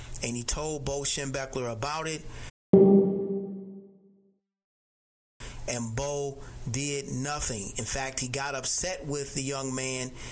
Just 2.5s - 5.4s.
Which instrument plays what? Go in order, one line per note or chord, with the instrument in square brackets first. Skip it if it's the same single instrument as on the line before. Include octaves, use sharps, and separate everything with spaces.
[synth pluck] G3 G4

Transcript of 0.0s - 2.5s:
And he told Bo Schembechler about it,